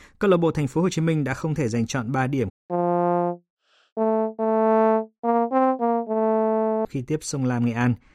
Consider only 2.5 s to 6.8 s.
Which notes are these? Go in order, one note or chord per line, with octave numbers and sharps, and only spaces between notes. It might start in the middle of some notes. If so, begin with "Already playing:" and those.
F3
A3
A3
A#3
C4
A#3
A3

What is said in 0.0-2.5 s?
câu lạc bộ thành phố Hồ Chí Minh đã không thể giành chọn 3 điểm